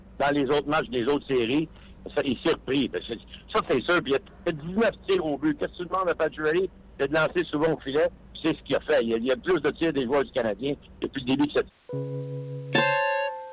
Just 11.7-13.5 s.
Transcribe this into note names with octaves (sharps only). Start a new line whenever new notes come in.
C#3 B4
C5 C#5 A5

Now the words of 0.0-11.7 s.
dans les autres matchs des autres séries, ça, il s'est repris. Ça, c'est sûr. Puis il y a 19 tirs au but. Qu'est-ce que tu demandes à? C'est de lancer souvent au filet c'est ce qu'il a fait. Il y a, plus de tirs des joueurs du Canadien depuis le début de cette